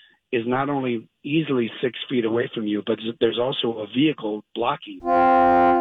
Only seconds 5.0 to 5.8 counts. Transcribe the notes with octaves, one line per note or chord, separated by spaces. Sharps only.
C4 F4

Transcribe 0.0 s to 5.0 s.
is not only easily six feet away from you, but there's also a vehicle blocking